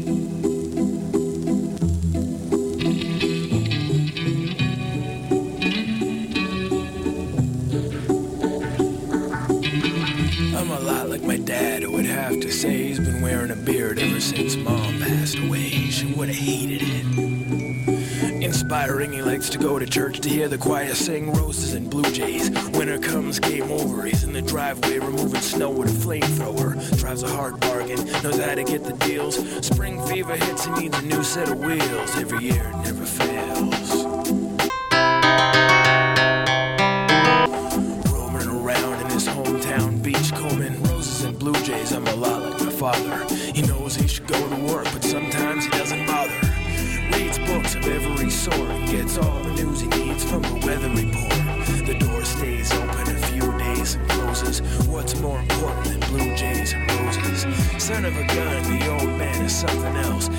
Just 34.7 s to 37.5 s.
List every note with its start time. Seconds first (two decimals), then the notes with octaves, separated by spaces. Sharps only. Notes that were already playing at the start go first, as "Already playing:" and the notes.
Already playing: C5
34.91 C3 E4
35.22 C3 D#4
35.38 C4
35.53 C3 D#4
35.69 F#4
35.84 C3
36.16 C3
36.46 C3
36.78 G3
37.08 D#3 E4
37.25 B3